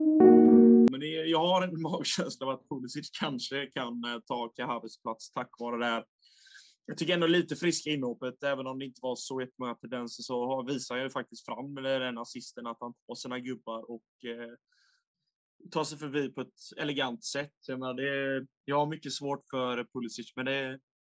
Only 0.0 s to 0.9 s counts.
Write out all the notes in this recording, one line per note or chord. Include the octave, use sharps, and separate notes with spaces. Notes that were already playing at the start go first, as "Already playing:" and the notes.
Already playing: D#4
A#3 F#4
A#3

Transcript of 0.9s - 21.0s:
Men det, jag har en magkänsla av att Pulisic kanske kan eh, ta Kahavis plats tack vare det här. Jag tycker ändå lite friska inhoppet, även om det inte var så jättemånga tendenser så visar jag faktiskt fram med den assisten att han tar sina gubbar och eh, tar sig förbi på ett elegant sätt. Jag, menar, det, jag har mycket svårt för Pulisic, men det,